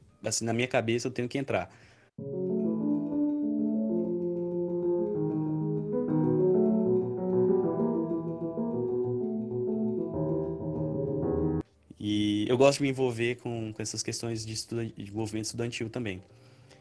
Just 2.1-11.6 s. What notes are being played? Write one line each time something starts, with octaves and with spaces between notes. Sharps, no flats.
C#3
F#3
A3
E3
D4
D4
D4
D4
A3
A3
C#4
F3
F3
F3
F3
F3
F3
F3
G#3
D#3
D#3
D#3
G#3
G#3
B3
D#3
B2
F#3
A3
F#3
B2
B2
F#3
B2
G3
E3
A#3
E3
E3
E3
E3
A#3
B2
B2
B2
A3
B2
B2
A3
B2
E3
D#2
E3
E3
D#2
D#2
C#3
D#2
E2
D#3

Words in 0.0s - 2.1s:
assim, na minha cabeça, eu tenho que entrar.